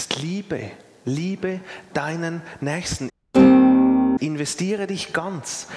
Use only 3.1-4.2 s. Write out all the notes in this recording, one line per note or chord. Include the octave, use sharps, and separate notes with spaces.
D#2 D#3 G3 C4